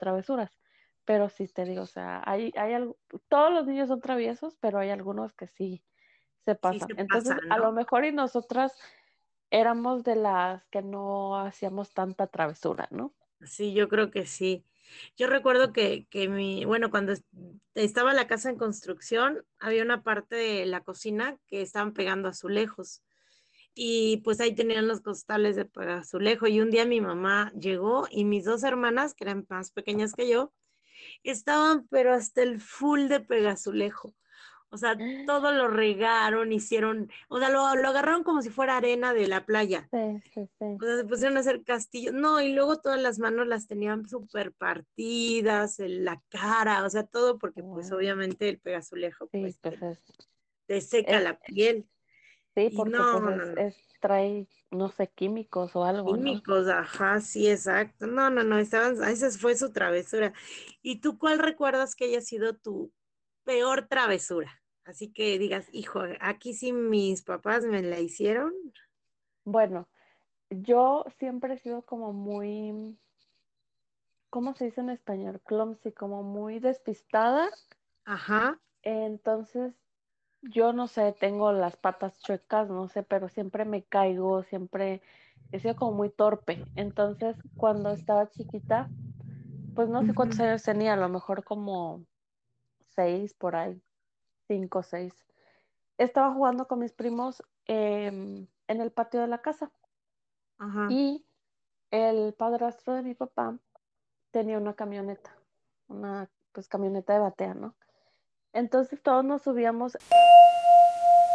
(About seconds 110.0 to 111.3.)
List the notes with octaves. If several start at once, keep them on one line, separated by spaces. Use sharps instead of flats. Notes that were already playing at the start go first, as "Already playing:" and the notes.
F5